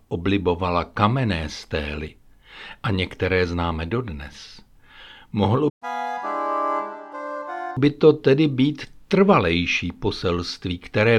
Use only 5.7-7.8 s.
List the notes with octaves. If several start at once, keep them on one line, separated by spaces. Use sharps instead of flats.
B3 F5 G#5 B5
G#3 D4 E4 G4
D4 C5
F4 F#5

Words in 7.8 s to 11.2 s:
by to tedy být trvalejší poselství, které